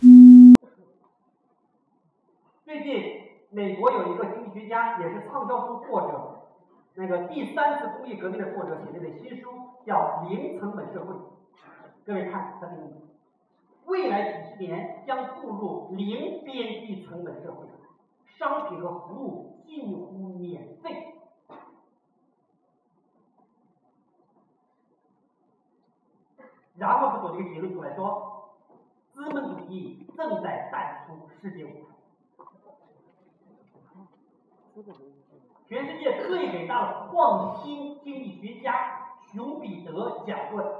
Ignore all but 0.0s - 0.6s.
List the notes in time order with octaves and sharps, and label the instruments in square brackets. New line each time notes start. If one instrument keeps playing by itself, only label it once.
[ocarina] B3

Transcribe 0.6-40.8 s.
最近，美国有一个经济学家，也是畅销书作者，那个第三次工业革命的作者写的本新书叫《零成本社会》。各位看他的名字，未来几十年将步入零边际成本社会，商品和服务近乎免费。然后他做这个结论出来说，资本主义正在淡出世界舞台。全世界最伟大的创新经济学家熊彼得讲过